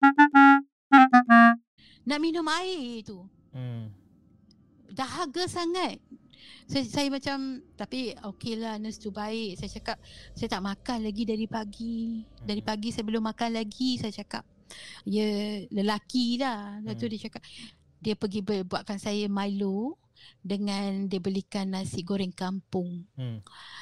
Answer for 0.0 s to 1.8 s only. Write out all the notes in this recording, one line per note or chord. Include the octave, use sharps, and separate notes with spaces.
C#4
D4
C#4
C#4
C4
B3
A#3